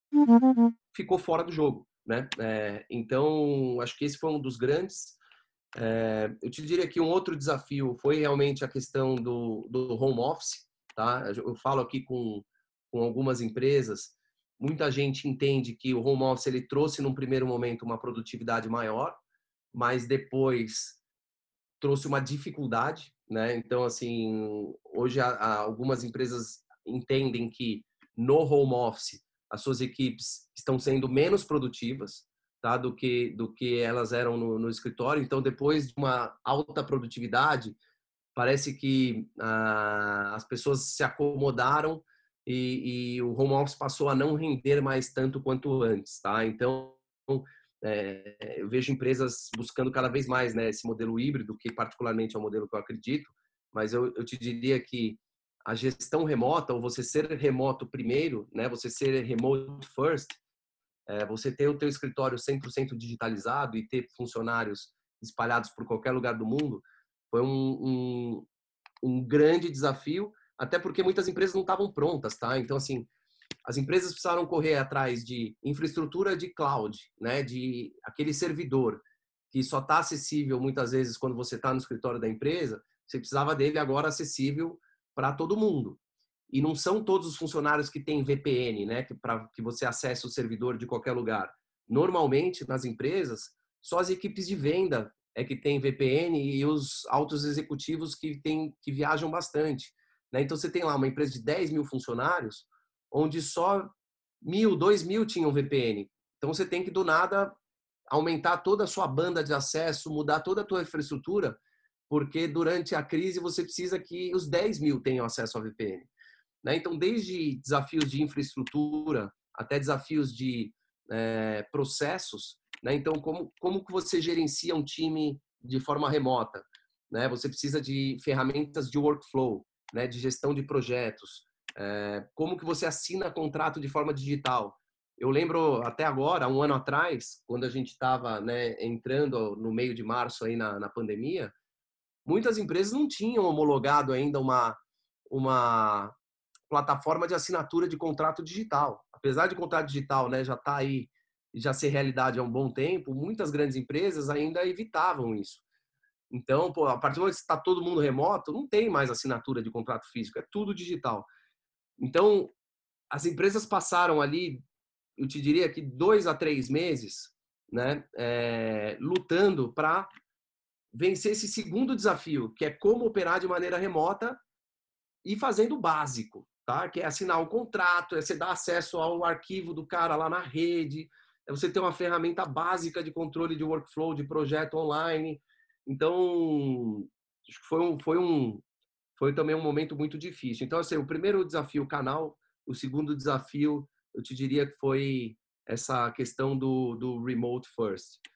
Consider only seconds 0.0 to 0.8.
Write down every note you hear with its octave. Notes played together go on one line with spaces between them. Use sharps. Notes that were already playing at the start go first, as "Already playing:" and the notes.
D4
A#3
C4
A#3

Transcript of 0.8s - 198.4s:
ficou fora do jogo, né? É, então, acho que esse foi um dos grandes. É, eu te diria que um outro desafio foi realmente a questão do, do home office, tá? Eu falo aqui com, com algumas empresas, muita gente entende que o home office ele trouxe num primeiro momento uma produtividade maior, mas depois trouxe uma dificuldade, né? Então, assim, hoje algumas empresas entendem que no home office as suas equipes estão sendo menos produtivas tá, do, que, do que elas eram no, no escritório. Então, depois de uma alta produtividade, parece que ah, as pessoas se acomodaram e, e, o home office passou a não render mais tanto quanto antes. Tá? Então, é, eu vejo empresas buscando cada vez mais né, esse modelo híbrido, que particularmente é o modelo que eu acredito, mas eu, eu te diria que a gestão remota, ou você ser remoto primeiro, né, você ser remote first, é, você ter o teu escritório 100% digitalizado e ter funcionários espalhados por qualquer lugar do mundo, foi um, um, um grande desafio, até porque muitas empresas não estavam prontas, tá? Então, assim, as empresas precisaram correr atrás de infraestrutura de cloud, né, de aquele servidor que só está acessível muitas vezes quando você está no escritório da empresa, você precisava dele agora acessível para todo mundo. E não são todos os funcionários que têm VPN, né, para que você acesse o servidor de qualquer lugar. Normalmente, nas empresas, só as equipes de venda é que tem VPN e os altos executivos que, tem, que viajam bastante. Né? Então, você tem lá uma empresa de 10 mil funcionários, onde só mil, dois mil tinham VPN. Então, você tem que, do nada, aumentar toda a sua banda de acesso, mudar toda a tua infraestrutura porque durante a crise você precisa que os 10 mil tenham acesso ao VPN. Né? Então, desde desafios de infraestrutura até desafios de é, processos, né? então como como que você gerencia um time de forma remota? Né? Você precisa de ferramentas de workflow, né? de gestão de projetos. É, como que você assina contrato de forma digital? Eu lembro até agora, um ano atrás, quando a gente estava né, entrando no meio de março aí na, na pandemia, muitas empresas não tinham homologado ainda uma, uma plataforma de assinatura de contrato digital. Apesar de contrato digital né, já estar tá aí, já ser realidade há um bom tempo, muitas grandes empresas ainda evitavam isso. Então, pô, a partir do momento que está todo mundo remoto, não tem mais assinatura de contrato físico, é tudo digital. Então, as empresas passaram ali, eu te diria que dois a três meses, né, é, lutando para vencer esse segundo desafio, que é como operar de maneira remota e fazendo o básico. Tá? Que é assinar um contrato, é você dar acesso ao arquivo do cara lá na rede, é você ter uma ferramenta básica de controle de workflow, de projeto online. Então, acho que foi um, foi um, foi também um momento muito difícil. Então, assim, o primeiro desafio, o canal, o segundo desafio, eu te diria que foi essa questão do, do remote first,